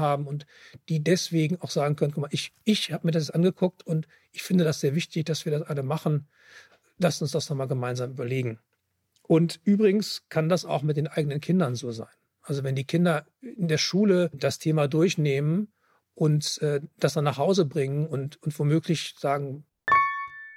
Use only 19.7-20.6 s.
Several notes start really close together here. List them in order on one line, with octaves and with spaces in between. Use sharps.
A6 C#6 C#7